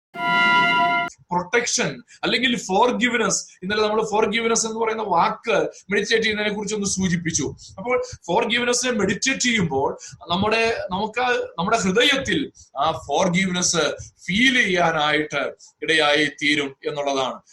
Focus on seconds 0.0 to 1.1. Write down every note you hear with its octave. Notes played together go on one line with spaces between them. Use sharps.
F5 B5